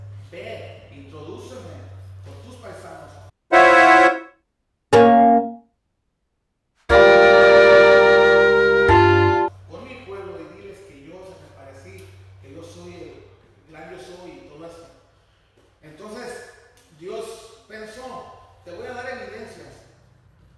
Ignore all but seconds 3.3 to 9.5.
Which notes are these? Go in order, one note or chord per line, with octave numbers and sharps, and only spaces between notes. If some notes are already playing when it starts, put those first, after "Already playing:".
E4 F4 C5 C#5 E5 F#5
A#3 C#4
C#2 G3 F4 A#4 D5
G2 F4 A5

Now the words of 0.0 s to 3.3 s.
ve, introdúceme con tus paisanos,